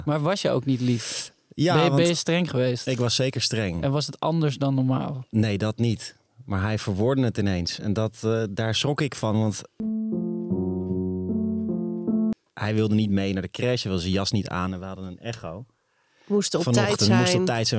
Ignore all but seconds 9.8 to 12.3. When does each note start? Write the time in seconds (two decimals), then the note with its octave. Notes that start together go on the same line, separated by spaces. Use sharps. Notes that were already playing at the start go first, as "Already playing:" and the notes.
Already playing: A3
10.12 F3
10.50 F#2
10.89 F#2
11.29 A3
11.69 F3
12.07 A3